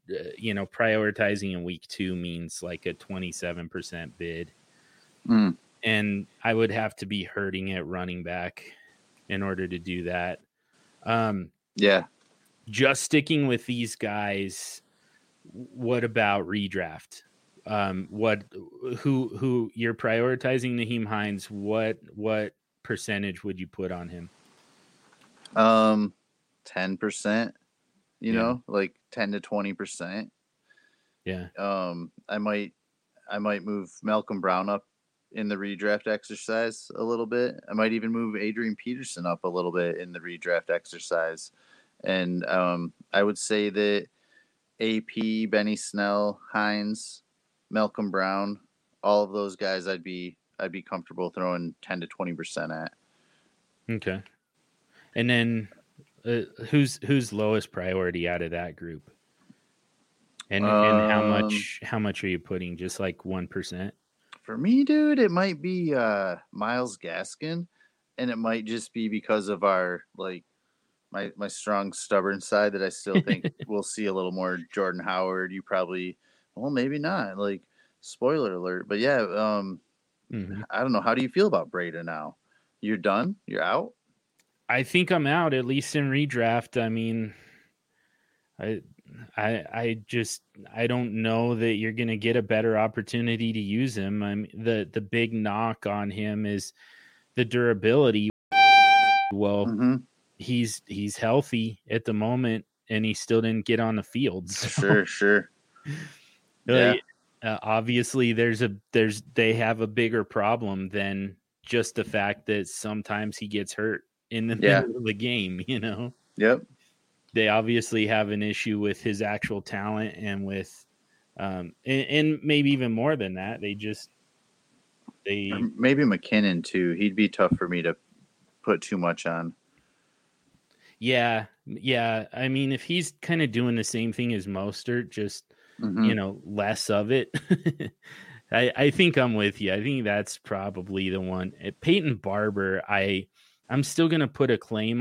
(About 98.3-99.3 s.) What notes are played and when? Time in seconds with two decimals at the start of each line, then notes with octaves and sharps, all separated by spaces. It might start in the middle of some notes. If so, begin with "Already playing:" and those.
98.54 G5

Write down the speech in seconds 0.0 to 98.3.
uh, you know, prioritizing in week two means like a twenty-seven percent bid. Mm and I would have to be hurting at running back in order to do that. Um, yeah. Just sticking with these guys. What about redraft? Um, what who who you're prioritizing Nyheim Hines? What what percentage would you put on him? Um, ten percent. You yeah. know, like ten to twenty percent. Yeah. Um, I might I might move Malcolm Brown up in the redraft exercise a little bit. I might even move Adrian Peterson up a little bit in the redraft exercise. And um, I would say that AP, Benny Snell, Hines, Malcolm Brown, all of those guys I'd be I'd be comfortable throwing 10 to 20% at. Okay. And then uh, who's who's lowest priority out of that group? And, um, and how much how much are you putting? Just like 1%? For me, dude, it might be uh Myles Gaskin, and it might just be because of our like my my strong stubborn side that I still think we'll see a little more Jordan Howard. You probably well maybe not. Like spoiler alert, but yeah, um mm-hmm. I don't know. How do you feel about Breida now? You're done? You're out? I think I'm out, at least in redraft. I mean I I I just I don't know that you're going to get a better opportunity to use him. I mean, the the big knock on him is the durability.